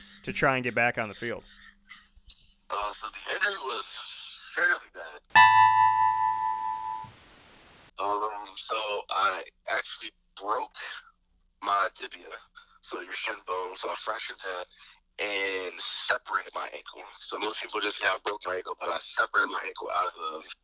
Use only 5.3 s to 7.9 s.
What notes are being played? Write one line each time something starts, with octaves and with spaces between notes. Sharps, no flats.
A5 B5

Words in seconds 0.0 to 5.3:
to try and get back on the field. Uh, so the injury was fairly bad.